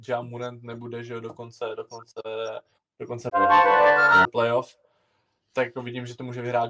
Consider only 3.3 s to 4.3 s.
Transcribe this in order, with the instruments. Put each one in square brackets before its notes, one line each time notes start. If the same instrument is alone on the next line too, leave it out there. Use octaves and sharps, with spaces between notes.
[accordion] G2 C5 F5
[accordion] C5 C#6 [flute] A5
[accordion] D3 A5 [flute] B4
[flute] D5
F6
[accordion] F#2 E5 F#6 [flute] A#5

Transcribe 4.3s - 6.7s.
playoff tak jako vidím, že to může vyhrát